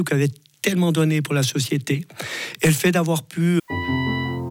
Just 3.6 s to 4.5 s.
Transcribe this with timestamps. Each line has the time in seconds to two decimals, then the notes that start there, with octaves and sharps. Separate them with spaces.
3.70 F2 B5
3.88 C3
4.06 A3
4.25 F3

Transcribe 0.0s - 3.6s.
qui avaient tellement donné pour la société. Et le fait d'avoir pu